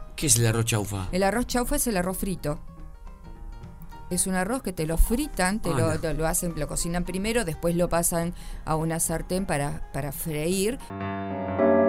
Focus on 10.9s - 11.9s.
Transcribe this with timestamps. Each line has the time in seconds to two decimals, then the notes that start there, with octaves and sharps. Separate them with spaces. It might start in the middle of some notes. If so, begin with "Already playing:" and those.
Already playing: G2
11.00 G2
11.30 F#2
11.48 G2
11.59 F#2 A#3 D4 G4 C#5 E5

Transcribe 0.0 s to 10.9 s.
¿Qué es el arroz chaufa? El arroz chaufa es el arroz frito. Es un arroz que te lo fritan, te, Ah, lo, no. te lo hacen, lo cocinan primero, después lo pasan a una sartén para, para freír.